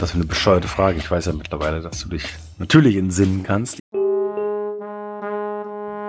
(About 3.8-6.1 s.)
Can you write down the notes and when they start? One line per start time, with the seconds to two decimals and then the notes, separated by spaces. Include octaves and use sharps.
3.94 G#3 G4
4.37 G#4
4.80 G#3
5.22 G#3
5.65 G#3